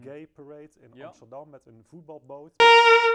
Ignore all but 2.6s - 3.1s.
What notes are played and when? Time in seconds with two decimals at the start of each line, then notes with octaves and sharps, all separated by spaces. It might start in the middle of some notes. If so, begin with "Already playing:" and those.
Already playing: A#4